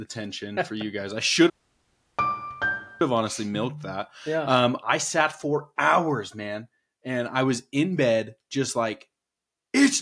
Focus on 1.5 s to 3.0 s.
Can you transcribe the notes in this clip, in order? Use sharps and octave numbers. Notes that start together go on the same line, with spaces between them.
D6
G6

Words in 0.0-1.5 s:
the tension for you guys. I should